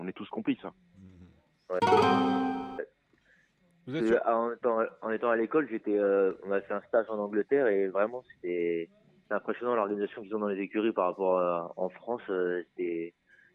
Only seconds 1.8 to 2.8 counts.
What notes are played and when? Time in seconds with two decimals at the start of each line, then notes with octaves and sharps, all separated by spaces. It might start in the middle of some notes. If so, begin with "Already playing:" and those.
1.82 A#4
1.87 F#4
1.92 A4
1.97 G#4
2.02 C4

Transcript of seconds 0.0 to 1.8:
On est tous complices. hein.